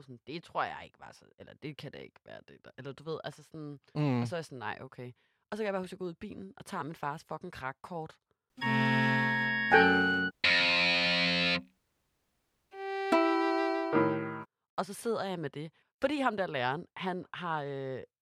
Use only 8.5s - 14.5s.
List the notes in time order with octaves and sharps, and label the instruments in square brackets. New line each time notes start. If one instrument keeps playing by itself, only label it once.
[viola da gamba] C3 A3 [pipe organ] A#5 C#6 G#6
[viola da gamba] F#2 [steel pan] A4 G5 G#5 [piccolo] F#6
[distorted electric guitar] F2
[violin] G4
[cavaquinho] E4
[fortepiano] A2 D#3